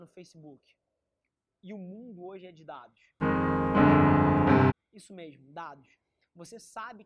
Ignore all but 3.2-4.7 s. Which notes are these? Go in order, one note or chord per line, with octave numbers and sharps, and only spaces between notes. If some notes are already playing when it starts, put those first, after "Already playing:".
Already playing: F2 D#3 G#3
G1 F2 D3 G#3
G1 C3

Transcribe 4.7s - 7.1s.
Isso mesmo, dados. Você sabe